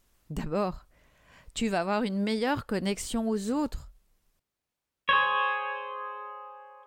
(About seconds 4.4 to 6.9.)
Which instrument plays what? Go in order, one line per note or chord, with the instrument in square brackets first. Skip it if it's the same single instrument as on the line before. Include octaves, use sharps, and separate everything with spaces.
[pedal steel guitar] G#4 C5 C#5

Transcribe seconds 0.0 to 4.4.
D'abord, tu vas avoir une meilleure connexion aux autres